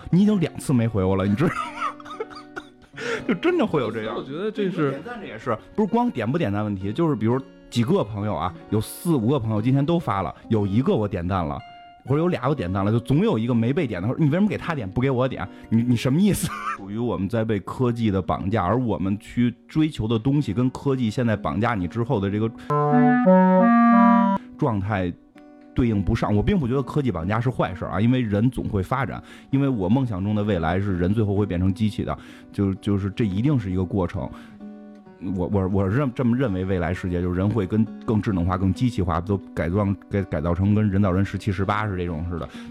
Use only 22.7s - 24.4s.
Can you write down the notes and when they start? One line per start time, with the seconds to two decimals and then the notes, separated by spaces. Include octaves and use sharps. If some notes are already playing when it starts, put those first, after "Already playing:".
Already playing: D3
22.92 B3
23.25 F#3
23.58 A#3
23.91 G3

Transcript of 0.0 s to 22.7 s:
你已经两次没回我了，你知道？就真的会有这样。我觉得这是点赞这也是不是光点不点赞问题，就是比如。几个朋友啊，有四五个朋友今天都发了，有一个我点赞了，或者有俩我点赞了，就总有一个没被点的。你为什么给他点不给我点？你 你什么意思？属于我们在被科技的绑架，而我们去追求的东西跟科技现在绑架你之后的这个